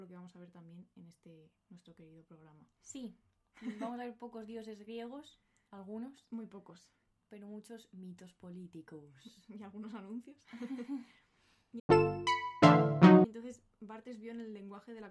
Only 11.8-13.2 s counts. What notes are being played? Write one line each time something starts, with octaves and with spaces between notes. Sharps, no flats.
G1 F4 A4 E7
B5 C#7
A2 D3 E3 E5 F5 C6
F3 F#3 D#4 F#4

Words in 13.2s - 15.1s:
entonces Bartes vio en el lenguaje de la